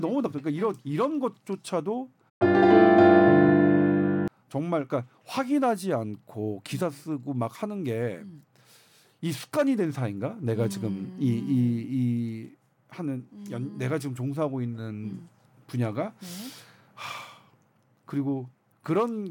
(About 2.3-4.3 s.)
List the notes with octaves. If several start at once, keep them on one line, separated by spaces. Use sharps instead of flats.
G2 F4
G4
F4
A3 E4
G2 F4
D3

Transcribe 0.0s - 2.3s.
너무 답답. 그러니까 이런 이런 것조차도